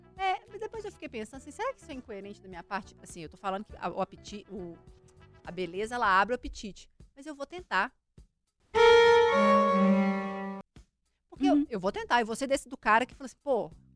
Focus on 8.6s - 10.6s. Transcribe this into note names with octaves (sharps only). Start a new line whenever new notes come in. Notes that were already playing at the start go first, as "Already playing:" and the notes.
A4 A#4
G#3 C#5
G3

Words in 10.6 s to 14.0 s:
Porque eu- Uhum. eu, vou tentar, e você desse do cara que fala assim, pô,